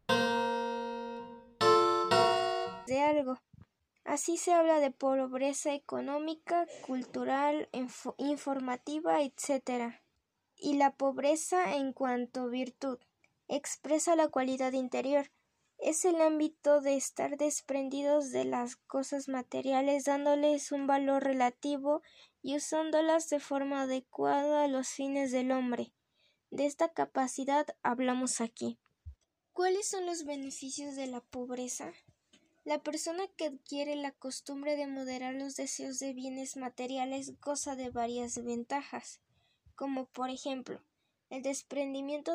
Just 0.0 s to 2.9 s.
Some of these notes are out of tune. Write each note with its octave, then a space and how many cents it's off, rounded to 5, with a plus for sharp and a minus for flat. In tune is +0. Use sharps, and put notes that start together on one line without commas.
A#3 +10 C5 -20
F4 +0 A4 +0 D5 +0
F#4 -10 A#4 +20 E5 +45